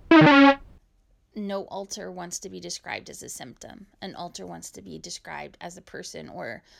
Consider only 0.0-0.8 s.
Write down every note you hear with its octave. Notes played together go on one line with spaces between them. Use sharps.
E4
D#4
D#3
D4
C#4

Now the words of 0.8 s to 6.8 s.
no alter wants to be described as a symptom. An alter wants to be described as a person or